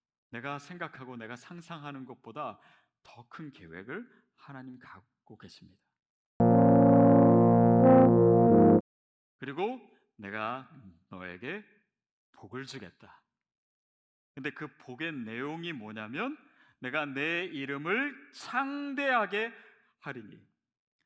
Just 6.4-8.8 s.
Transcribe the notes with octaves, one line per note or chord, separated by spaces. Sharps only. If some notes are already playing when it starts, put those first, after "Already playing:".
Already playing: A#2 F3
C#4
C4
A#3
G#2 F3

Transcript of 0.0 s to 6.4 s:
내가 생각하고 내가 상상하는 것보다 더 큰 계획을 하나님 갖고 계십니다